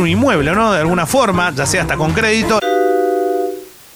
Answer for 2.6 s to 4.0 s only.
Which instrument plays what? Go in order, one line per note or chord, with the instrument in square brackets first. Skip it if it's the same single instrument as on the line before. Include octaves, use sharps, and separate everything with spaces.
[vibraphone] D#4 F#4 G4 B4 F5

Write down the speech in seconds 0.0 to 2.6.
un inmueble, ¿no? De alguna forma, ya sea hasta con crédito,